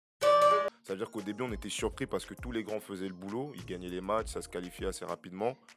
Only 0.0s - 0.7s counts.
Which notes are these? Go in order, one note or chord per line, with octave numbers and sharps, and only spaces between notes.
F3 D5
D5
G#3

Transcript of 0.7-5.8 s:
Ça veut dire qu'au début, on était surpris parce que tous les grands faisaient le boulot, ils gagnaient les matchs, ça se qualifiait assez rapidement,